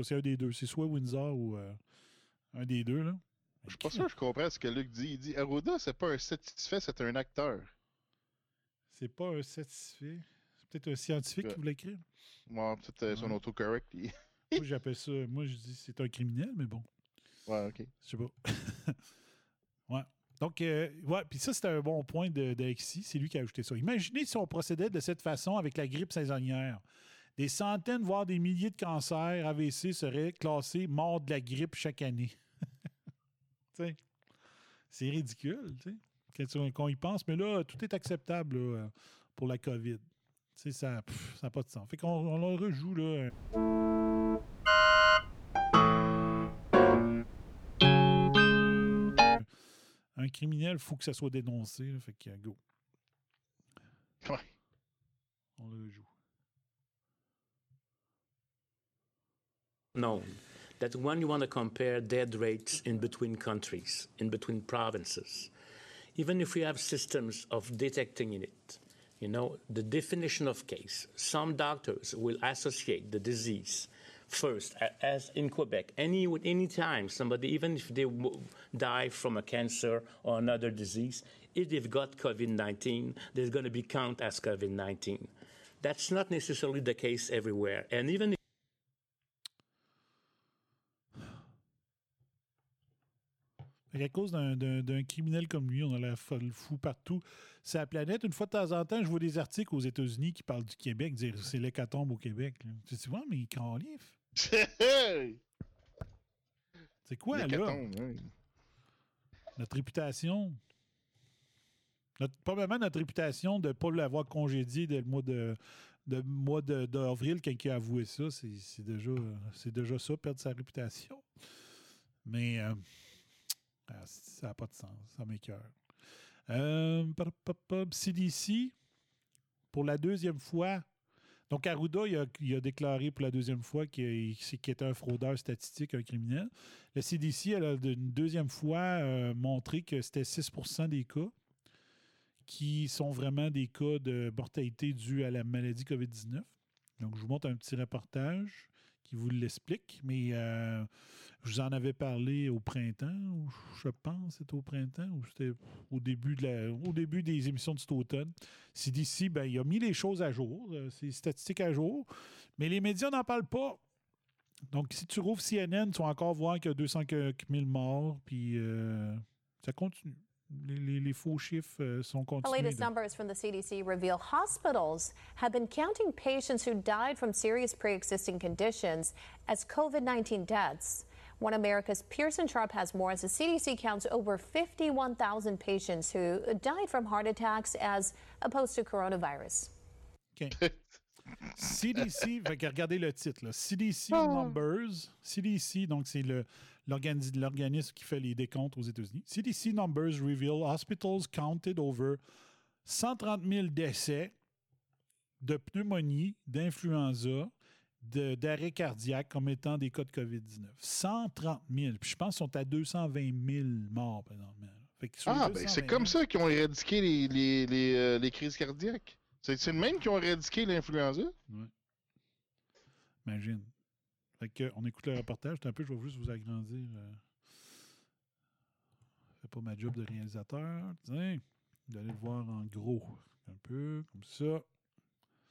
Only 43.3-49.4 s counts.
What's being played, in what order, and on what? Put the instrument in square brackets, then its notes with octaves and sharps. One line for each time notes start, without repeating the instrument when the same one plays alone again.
[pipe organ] A3 E4
D#5 C6 F6 F#6
[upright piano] G5
A2 E3 C#6 D#6 E6 F#7
G1 A#3 F4 F#4 C5 C#5
A#2
[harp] C#3 G#5 [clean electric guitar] F#3
[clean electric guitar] G#3 [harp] D#6 G6 E7
[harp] A#3 [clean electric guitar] D5 G#5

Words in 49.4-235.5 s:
Un, un criminel, il faut que ça soit dénoncé. là. fait que, go. Ouais. On le rejoue. known that when you want to compare dead rates in between countries, in between provinces, even if we have systems of detecting in it, you know, the definition of case, some doctors will associate the disease first, as in Quebec, any any time somebody, even if they die from a cancer or another disease, if they've got COVID-19, they're going to be counted as COVID-19. That's not necessarily the case everywhere, and even Fait qu'à cause d'un- criminel comme lui, on a l'air folle fou partout. C'est la planète. Une fois de temps en temps, je vois des articles aux États-Unis qui parlent du Québec, dire c'est l'hécatombe au Québec. Tu dis, ouais, mais califent. C'est quoi, là? Oui. Notre réputation. Notre, probablement notre réputation de ne pas l'avoir congédié dès le mois de, de mois de- d'avril quand il a avoué ça, c'est, déjà, déjà ça, perdre sa réputation. Mais euh, ah, ça n'a pas de sens, ça m'écœure. Euh, CDC, pour la deuxième fois Donc, Arruda, il a, déclaré pour la deuxième fois qu'il était un fraudeur statistique, un criminel. Le CDC, elle a une deuxième fois euh, montré que c'était 6% des cas qui sont vraiment des cas de mortalité dus à la maladie COVID-19. Donc, je vous montre un petit reportage qui vous l'explique, mais euh, je vous en avais parlé au printemps, je pense c'était au printemps, ou c'était au début, au début des émissions de cet automne. CDC, ben, il a mis les choses à jour, euh, ses statistiques à jour, mais les médias n'en parlent pas. Donc, si tu rouvres CNN, tu vas encore voir qu'il y a 200 000 morts, puis euh, ça continue. Les, les- les faux chiffres euh, sont The latest numbers from the CDC reveal hospitals have been counting patients who died from serious pre existing conditions as COVID 19 deaths. One America's Pearson Sharp has more as the CDC counts over 51,000 patients who died from heart attacks as opposed to coronavirus. OK. CDC, fait que regardez le titre, là. CDC Oh. Numbers. CDC, donc c'est l'organisme qui fait les décomptes aux États-Unis. CDC Numbers reveal hospitals counted over 130 000 décès de pneumonie, d'influenza, de- d'arrêt cardiaque comme étant des cas de COVID-19. 130 000. Puis je pense qu'ils sont à 220 000 morts présentement. Fait Ah, ben 220 c'est 000, comme ça qu'ils ont éradiqué les, les, les, euh, les crises cardiaques. C'est c'est le même qui ont éradiqué l'influenza? Ouais. Imagine. Fait que, on écoute le reportage. Un peu, je vais juste vous agrandir. euh. Fais pas ma job de réalisateur. Tiens, vous allez le voir en gros. Un peu, comme ça.